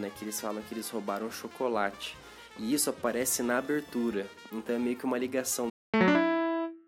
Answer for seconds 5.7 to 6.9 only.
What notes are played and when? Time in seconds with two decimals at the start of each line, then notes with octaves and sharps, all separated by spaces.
5.94 A3
6.01 F#3
6.08 D4
6.15 E4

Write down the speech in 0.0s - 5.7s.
né, que eles falam que eles roubaram chocolate. E isso aparece na abertura. Então é meio que uma ligação